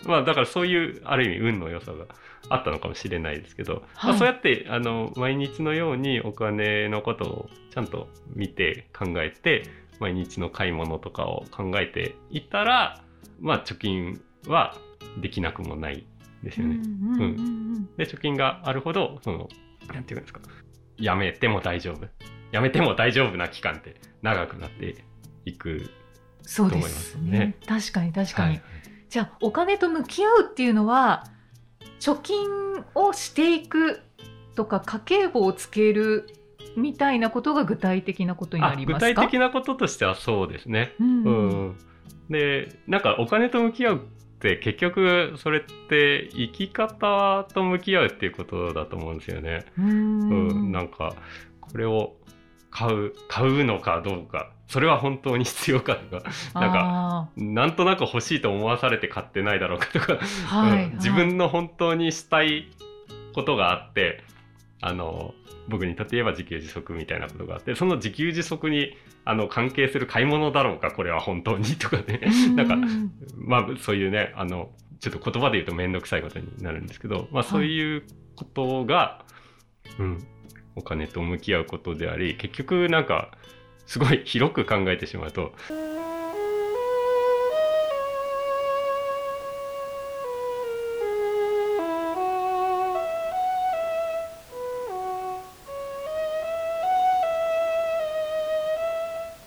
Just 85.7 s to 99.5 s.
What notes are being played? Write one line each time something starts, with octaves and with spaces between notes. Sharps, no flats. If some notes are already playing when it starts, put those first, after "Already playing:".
Already playing: D#4
E4
G#4
B4
D#5
C#5
C#5
B4
A#4
G#4
E4
F#4
E5
F#5
E5
B4
F#4
C#5
D#5
E5
F#5
E5
D#5
E5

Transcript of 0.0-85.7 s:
まあ、だからそういう、ある意味、運の良さがあったのかもしれないですけど、はいまあ、そうやって、あの、毎日のようにお金のことをちゃんと見て考えて、毎日の買い物とかを考えていったら、まあ、貯金はできなくもないですよね。うんうんうんうんで、貯金があるほど、その、なんていうんですか、やめても大丈夫。やめても大丈夫な期間って長くなっていくそうでと思いますすねね。確かに確かに。はいじゃあ、お金と向き合うっていうのは、貯金をしていくとか、家計簿をつけるみたいなことが具体的なことになありますか？具体的なこととしてはそうですね。うんううんん。で、なんかお金と向き合うって結局それって生き方と向き合うっていうことだと思うんですよね。ううん。んなんか、これを買う、買うのかどうか、それは本当に必要かとか、なんか、あなんとなく欲しいと思わされて買ってないだろうかとか、ーはい、うん自分の本当にしたいことがあって、あの、僕にとって言えば自給自足みたいなことがあって、その自給自足にあの関係する買い物だろうか、これは本当にとかね。なんか、まあそういうね、あの、ちょっと言葉で言うとめんどくさいことになるんですけど、まあそういうことが、うん、お金と向き合うことであり、結局なんか、すごい広く考えてしまうと、